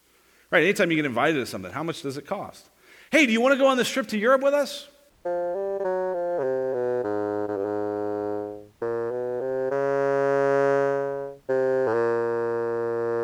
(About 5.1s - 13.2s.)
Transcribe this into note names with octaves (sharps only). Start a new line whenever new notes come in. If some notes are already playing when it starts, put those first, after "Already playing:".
F3
G3
G3
F#3
F3
C#3
C3
B2
G#2
G#2
G2
G#2
A#2
B2
C3
C#3
C3
A2
A#2